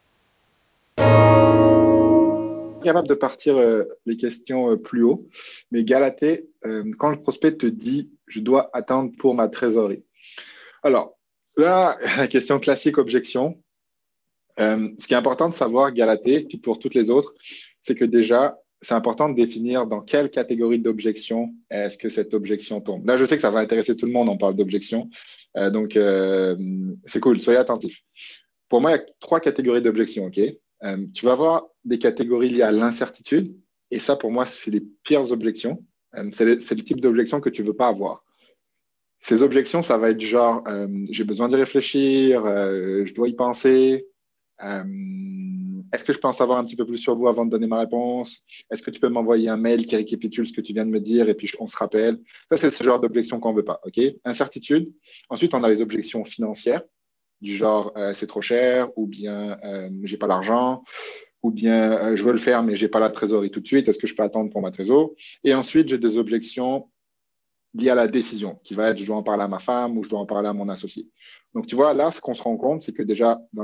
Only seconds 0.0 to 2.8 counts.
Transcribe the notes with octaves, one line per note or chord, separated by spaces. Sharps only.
E2 A2 C#4 D#4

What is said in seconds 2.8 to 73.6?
capable de partir euh, les questions euh, plus haut, mais Galatée, quand le prospect te dit je dois attendre pour ma trésorerie. Alors, là, question classique, objection. ce qui est important de savoir, Galatée, puis pour toutes les autres, c'est que déjà, c'est important de définir dans quelle catégorie d'objection est-ce que cette objection tombe. Là, je sais que ça va intéresser tout le monde, on parle d'objection. Euh, donc, euh, c'est cool, soyez attentifs. Pour moi, il y a trois catégories d'objections. ok? Euh, tu vas avoir des catégories liées à l'incertitude, et ça, pour moi, c'est les pires objections. c'est le, type d'objection que tu veux pas avoir. Ces objections, ça va être genre, j'ai besoin d'y réfléchir, je dois y penser. Est-ce que je peux en savoir un petit peu plus sur vous avant de donner ma réponse? Est-ce que tu peux m'envoyer un mail qui récapitule ce que tu viens de me dire et puis on se rappelle? Ça, c'est ce genre d'objection qu'on veut pas. Ok? Incertitude. Ensuite, on a les objections financières du genre euh, c'est trop cher ou bien euh, j'ai pas l'argent ou bien euh, je veux le faire mais j'ai pas la trésorerie tout de suite. Est-ce que je peux attendre pour ma trésorerie? Et ensuite, j'ai des objections liées à la décision qui va être je dois en parler à ma femme ou je dois en parler à mon associé. Donc, tu vois, là, ce qu'on se rend compte, c'est que déjà, dans